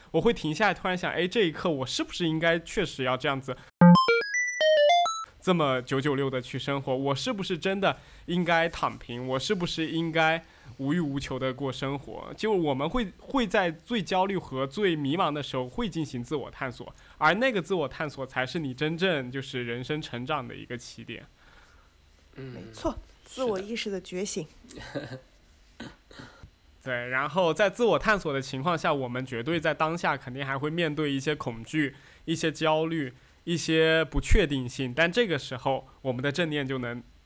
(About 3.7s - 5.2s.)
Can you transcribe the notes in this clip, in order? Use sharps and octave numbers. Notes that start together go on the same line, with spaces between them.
F3
C6
A#4
G#6
B6
B6
D#5
D5
F5
E6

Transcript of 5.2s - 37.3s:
这么九九六的去生活？我是不是真的应该躺平？我是不是应该无欲无求的过生活？就我们会会在最焦虑和最迷茫的时候会进行自我探索，而那个自我探索才是你真正就是人生成长的一个起点。嗯，没错，自我意识的觉醒。对，然后在自我探索的情况下，我们绝对在当下肯定还会面对一些恐惧、一些焦虑、一些不确定性。但这个时候，我们的正念就能